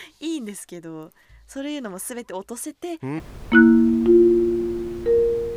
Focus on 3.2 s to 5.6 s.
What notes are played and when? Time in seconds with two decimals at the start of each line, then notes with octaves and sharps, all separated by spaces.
3.52 A#3 E4 F#6
4.06 F4
5.06 A#4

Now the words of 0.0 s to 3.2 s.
いいんですけど、そういうのもすべて落とせて、うん。